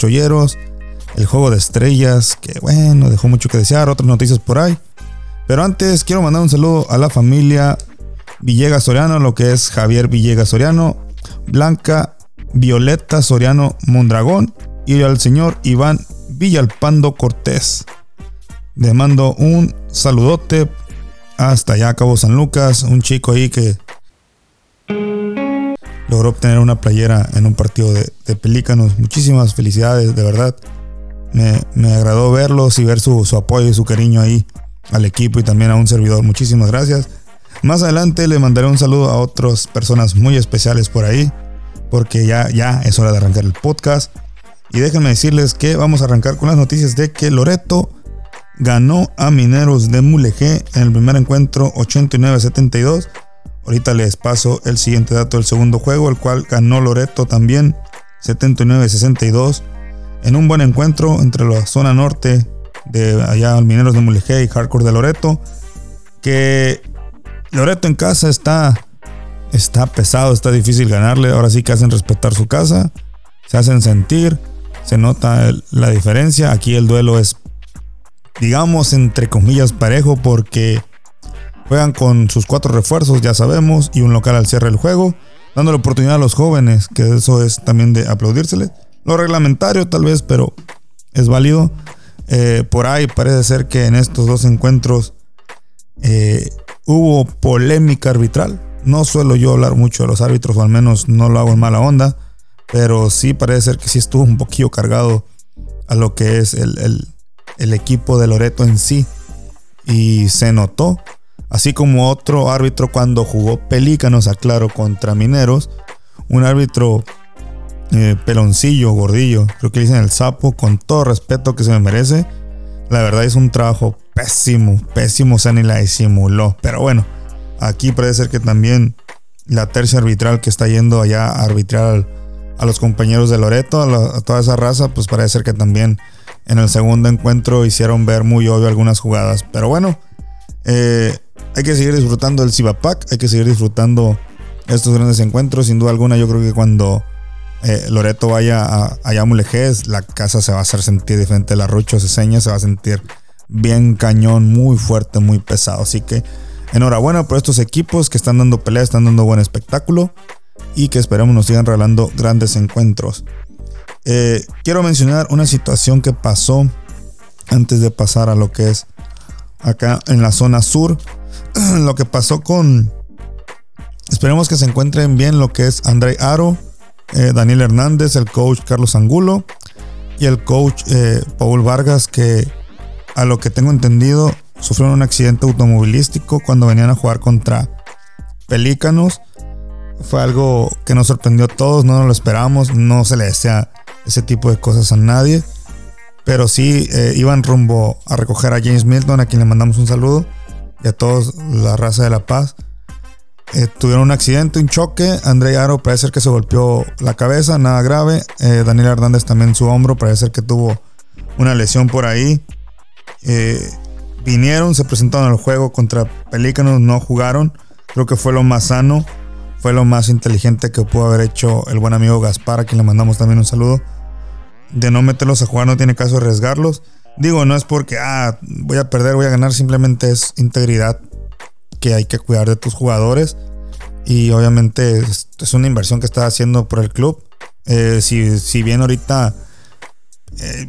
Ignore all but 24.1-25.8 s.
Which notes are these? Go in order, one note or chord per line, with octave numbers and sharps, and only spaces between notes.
G#3
C#4